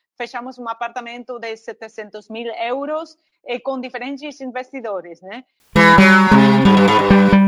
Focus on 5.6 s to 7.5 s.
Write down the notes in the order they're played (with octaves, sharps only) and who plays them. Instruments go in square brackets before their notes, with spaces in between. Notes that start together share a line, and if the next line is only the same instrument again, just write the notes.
[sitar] E3 [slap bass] G#3
[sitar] F#3 [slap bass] G3
[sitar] C3 [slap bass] G#3
[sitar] G#2 [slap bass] G3
[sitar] G2
G#2
G2
[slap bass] G3
G3